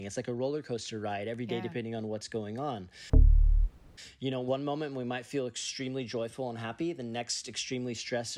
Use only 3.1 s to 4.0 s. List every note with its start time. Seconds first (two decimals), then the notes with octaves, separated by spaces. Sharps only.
3.13 D1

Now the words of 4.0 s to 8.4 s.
You know, one moment we might feel extremely joyful and happy, the next extremely stressed